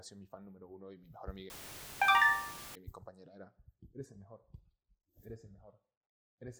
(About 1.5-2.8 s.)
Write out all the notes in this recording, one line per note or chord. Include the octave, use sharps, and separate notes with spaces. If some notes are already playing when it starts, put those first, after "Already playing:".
G5
D6
A#5
A6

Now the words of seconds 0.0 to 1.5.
sido mi fan número uno y mi mejor amiga